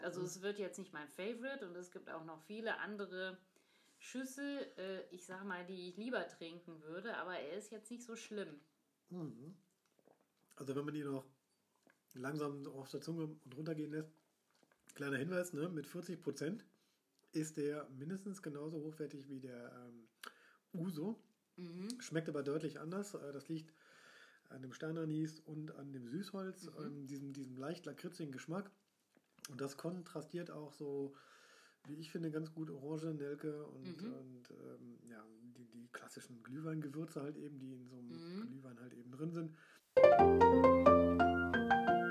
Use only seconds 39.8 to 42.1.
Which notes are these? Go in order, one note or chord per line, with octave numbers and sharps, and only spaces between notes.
C5
D5
F5
F2 G4 G5
A#4 A#5
C4
C5 C6
F2 D5 D6
F3 F5 F6
A#3 G6
G5 G6
F3 F5 F6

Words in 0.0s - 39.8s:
Also es wird jetzt nicht mein Favorite und es gibt auch noch viele andere Schüssel, äh, ich sag mal, die ich lieber trinken würde, aber er ist jetzt nicht so schlimm. Also wenn man ihn noch langsam auf der Zunge und runtergehen lässt, kleiner Hinweis, ne, mit 40 Prozent ist der mindestens genauso hochwertig wie der ähm, Uso. Schmeckt aber deutlich anders. Äh, Das liegt an dem Sternanis und an dem Süßholz, ähm, diesem, diesem leicht lakritzigen Geschmack. Und das kontrastiert auch so, wie ich finde, ganz gut Orange, Nelke und, und ähm, ja, die, die klassischen Glühweingewürze halt eben, die in so einem Glühwein halt eben drin sind.